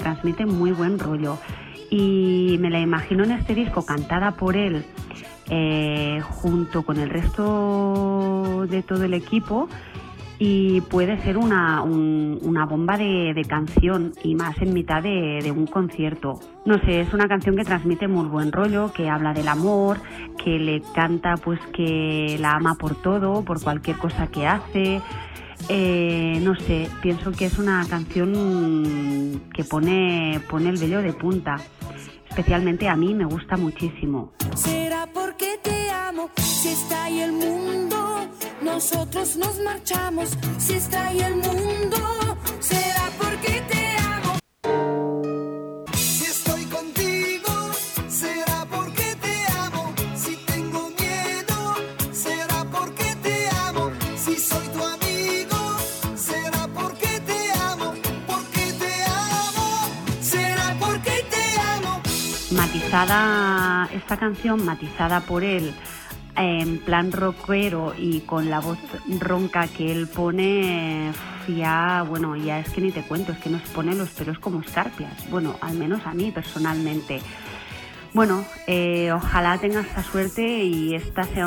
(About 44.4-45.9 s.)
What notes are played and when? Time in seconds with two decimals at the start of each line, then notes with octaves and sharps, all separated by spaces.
44.64 D3 G3 D#4 F4 G4 A#4
45.24 D#5